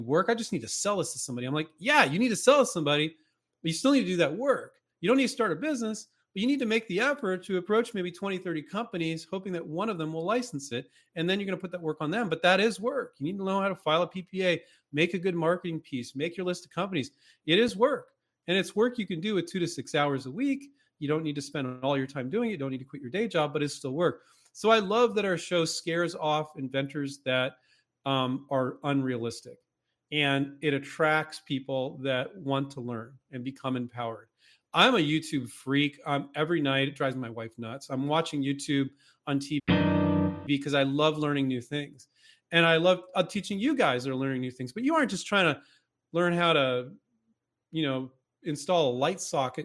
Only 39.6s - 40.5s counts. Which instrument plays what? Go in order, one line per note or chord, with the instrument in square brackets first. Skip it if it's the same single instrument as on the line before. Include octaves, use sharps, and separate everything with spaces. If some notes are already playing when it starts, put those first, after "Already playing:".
[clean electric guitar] F#2 D#3 E3 G3 D4 D#4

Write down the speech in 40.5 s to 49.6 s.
because I love learning new things. And I love uh, teaching you guys that are learning new things, but you aren't just trying to learn how to, you know, install a light socket